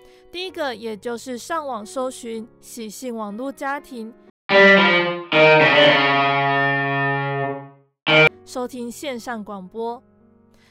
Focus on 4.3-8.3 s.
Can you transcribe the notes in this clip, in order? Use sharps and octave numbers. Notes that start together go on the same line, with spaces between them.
G3
F3
D#3
C#3
D3
C#3
D#3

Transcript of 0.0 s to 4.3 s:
第一个，也就是上网搜寻喜信网络家庭，